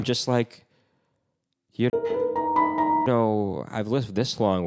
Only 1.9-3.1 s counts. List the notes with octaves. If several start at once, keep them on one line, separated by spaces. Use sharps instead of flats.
A#4
A#4
B4
A#5
B5
A#5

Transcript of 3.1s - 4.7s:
know, I've lived this long